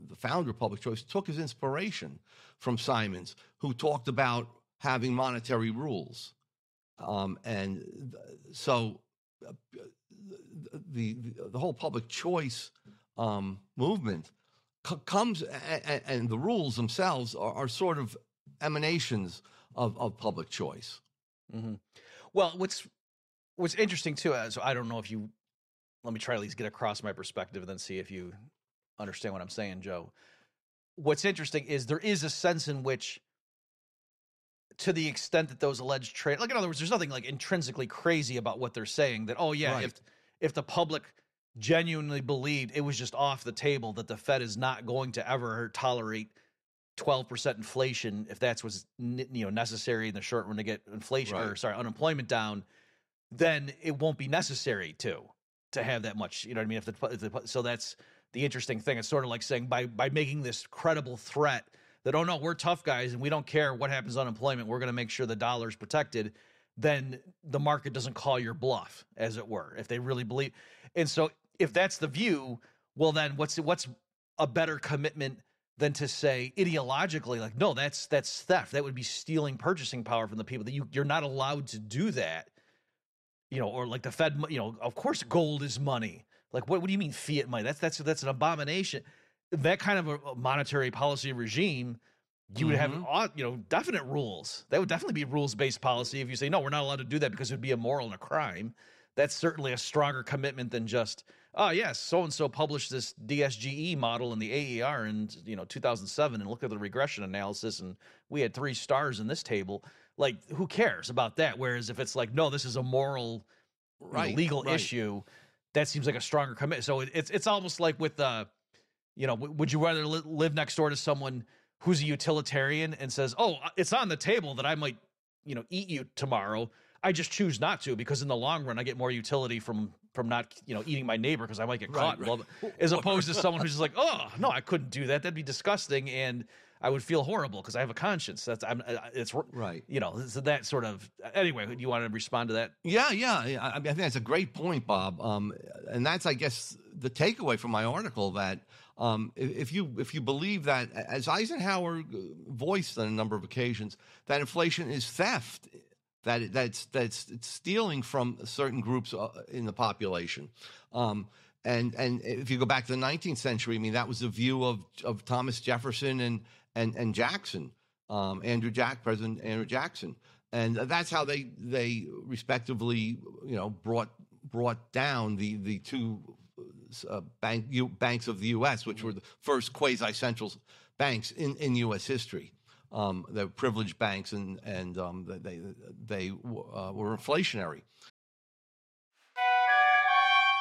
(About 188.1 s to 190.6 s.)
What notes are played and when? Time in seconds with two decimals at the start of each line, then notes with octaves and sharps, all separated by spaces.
189.37 B4 F#5
189.68 D5 G#6
190.07 G5 C#6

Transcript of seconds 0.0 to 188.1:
the founder of Public Choice, took his inspiration from Simons, who talked about having monetary rules. Um, and so uh, the, the, the whole public choice um, movement c- comes, and, and, the rules themselves are, are sort of emanations of, of public choice. Mm-hmm. Well, what's what's interesting too, uh, so I don't know if you let me try to at least get across my perspective and then see if you understand what I'm saying, Joe. What's interesting is there is a sense in which to the extent that those alleged trade like in other words there's nothing like intrinsically crazy about what they're saying that oh yeah right. if if the public genuinely believed it was just off the table that the fed is not going to ever tolerate 12% inflation if that's what's you know necessary in the short run to get inflation right. or sorry unemployment down then it won't be necessary to to have that much you know what i mean if the, if the so that's the interesting thing it's sort of like saying by by making this credible threat that, oh no, we're tough guys and we don't care what happens unemployment. We're going to make sure the dollar's protected. Then the market doesn't call your bluff, as it were, if they really believe. And so, if that's the view, well, then what's what's a better commitment than to say ideologically, like, no, that's that's theft. That would be stealing purchasing power from the people. That you you're not allowed to do that. You know, or like the Fed. You know, of course, gold is money. Like, what, what do you mean fiat money? That's that's that's an abomination that kind of a monetary policy regime, you would mm-hmm. have you know definite rules. That would definitely be rules based policy. If you say no, we're not allowed to do that because it would be immoral and a crime. That's certainly a stronger commitment than just oh yes, so and so published this DSGE model in the AER in you know 2007 and look at the regression analysis and we had three stars in this table. Like who cares about that? Whereas if it's like no, this is a moral, right, you know, legal right. issue, that seems like a stronger commitment. So it, it's it's almost like with uh, you know, w- would you rather li- live next door to someone who's a utilitarian and says, "Oh, it's on the table that I might, you know, eat you tomorrow." I just choose not to because in the long run I get more utility from from not you know eating my neighbor because I might get caught. Right. Well, as opposed to someone who's just like, oh no, I couldn't do that. That'd be disgusting, and I would feel horrible because I have a conscience. That's I'm uh, it's right. You know, so that sort of anyway. You want to respond to that? Yeah, yeah. I, I think that's a great point, Bob. Um, and that's I guess the takeaway from my article that um, if you if you believe that, as Eisenhower voiced on a number of occasions, that inflation is theft, that that's that's stealing from certain groups uh, in the population. Um, and and if you go back to the 19th century, I mean that was the view of of Thomas Jefferson and and and Jackson. um, Andrew Jack, President Andrew Jackson, and that's how they they respectively, you know, brought brought down the the two uh, bank U, banks of the U.S., which were the first quasi central banks in in U.S. history. Um, they're privileged banks, and and um, they they uh, were inflationary.